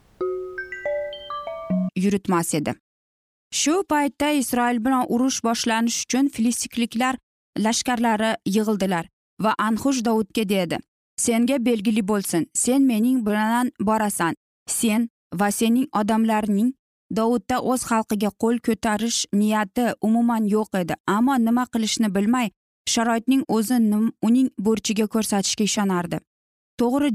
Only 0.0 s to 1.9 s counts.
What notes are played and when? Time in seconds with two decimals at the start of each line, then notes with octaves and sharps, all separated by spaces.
0.21 F#4
0.58 G6
0.72 B6
0.86 D5
1.13 G7
1.30 D6
1.47 E5
1.70 F#3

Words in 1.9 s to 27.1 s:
yuritmas edi. Shu paytda isroil bilan urush boshlanish uchun filistikliklar lashkarlari yig'ildilar va anxush dovudga dedi senga belgili bo'lsin sen mening bilan borasan sen va sening odamlaring dovudda o'z xalqiga qo'l ko'tarish niyati umuman yo'q edi ammo nima qilishni bilmay sharoitning o'zi uning burchiga ko'rsatishiga ishonardi. To'g'ri